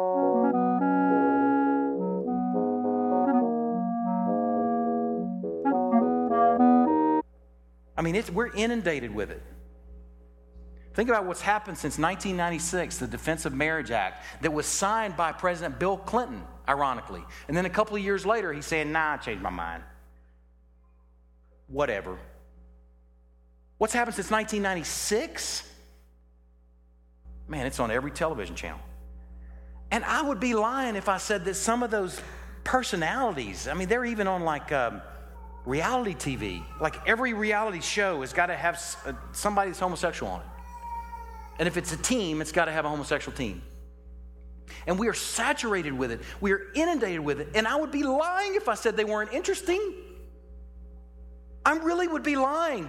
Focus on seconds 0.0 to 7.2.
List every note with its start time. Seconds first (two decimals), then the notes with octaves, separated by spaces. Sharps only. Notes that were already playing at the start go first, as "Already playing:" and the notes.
Already playing: F#3
0.12 C#4
0.21 B2
0.31 A#3
0.42 C#4
0.50 F#3 B3
0.79 B2 C#4
1.08 C#2
1.36 C#2
1.66 C#2
1.95 F#3
2.23 F#3 B3
2.53 G#2
2.82 G#2
3.10 F#3
3.25 C#4
3.32 B3
3.39 D#3 A#3
3.68 F#3
3.97 F#3
4.26 G#2
4.55 E2
4.84 E2
5.13 F#3
5.42 E2
5.65 C#4
5.70 F#3 B3
5.91 A#3
5.99 E2 B3
6.29 E2 A#3
6.57 E2 B3
6.86 D#2 D#4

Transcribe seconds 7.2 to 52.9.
I mean, we're inundated with it. Think about what's happened since 1996, the Defense of Marriage Act, that was signed by President Bill Clinton, ironically. And then a couple of years later, he's saying, nah, I changed my mind. Whatever. What's happened since 1996? Man, it's on every television channel. And I would be lying if I said that some of those personalities, I mean, they're even on like um, reality TV. Like every reality show has got to have uh, somebody that's homosexual on it. And if it's a team, it's got to have a homosexual team. And we are saturated with it, we are inundated with it. And I would be lying if I said they weren't interesting. I really would be lying.